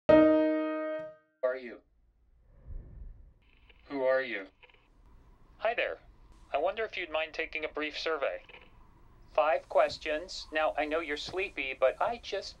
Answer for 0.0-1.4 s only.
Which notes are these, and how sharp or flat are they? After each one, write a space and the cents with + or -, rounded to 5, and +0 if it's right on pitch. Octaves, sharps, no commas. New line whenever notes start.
D#4 +0 A#4 -5